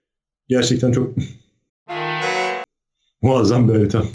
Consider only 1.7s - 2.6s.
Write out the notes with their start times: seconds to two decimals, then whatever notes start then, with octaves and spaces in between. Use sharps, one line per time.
1.89 D#3 G#3 A3 F4
2.21 F#3 A#3 B4 F#5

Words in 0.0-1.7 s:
gerçekten çok